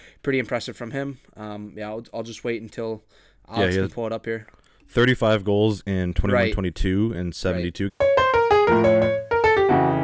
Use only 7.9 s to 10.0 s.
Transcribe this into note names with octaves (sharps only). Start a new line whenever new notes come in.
C#5
C5
A#4
G#4
A2 F3 A#4
C#5
C#5
A#4
A4
G4
F2 C#3 E3 F#4